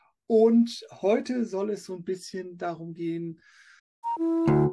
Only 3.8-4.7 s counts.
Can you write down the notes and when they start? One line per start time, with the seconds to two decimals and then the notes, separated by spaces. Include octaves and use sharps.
4.04 A#5
4.18 E4
4.47 D2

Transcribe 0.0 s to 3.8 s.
Und heute soll es so ein bisschen darum gehen,